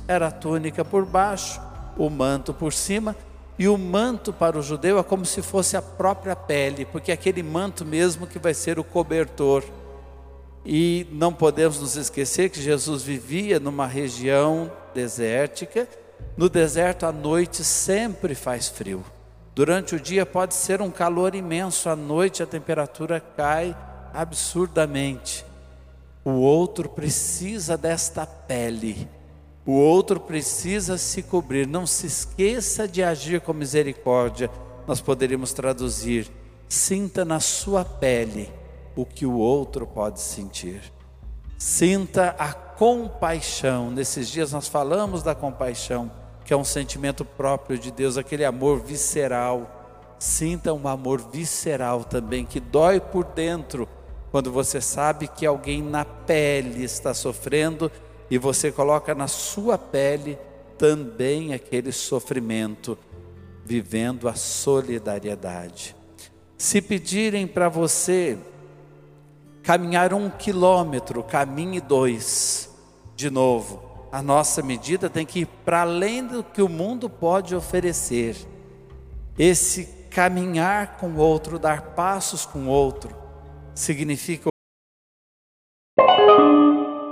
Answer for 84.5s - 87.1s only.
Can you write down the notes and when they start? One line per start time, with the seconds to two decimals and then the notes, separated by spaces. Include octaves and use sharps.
85.98 C5
86.08 F#5
86.18 G#4
86.28 D#5
86.38 D4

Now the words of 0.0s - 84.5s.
era a túnica por baixo, o manto por cima, e o manto para o judeu é como se fosse a própria pele, porque é aquele manto mesmo que vai ser o cobertor e não podemos nos esquecer que Jesus vivia numa região desértica. No deserto, à noite sempre faz frio. Durante o dia pode ser um calor imenso, à noite a temperatura cai absurdamente. O outro precisa desta pele. O outro precisa se cobrir. Não se esqueça de agir com misericórdia. Nós poderíamos traduzir: sinta na sua pele o que o outro pode sentir. Sinta a compaixão. Nesses dias nós falamos da compaixão, que é um sentimento próprio de Deus, aquele amor visceral. Sinta um amor visceral também, que dói por dentro, quando você sabe que alguém na pele está sofrendo e você coloca na sua pele também aquele sofrimento, vivendo a solidariedade. Se pedirem para você caminhar um quilômetro, caminhe dois. De novo, a nossa medida tem que ir para além do que o mundo pode oferecer. Esse caminhar com o outro, dar passos com o outro, significa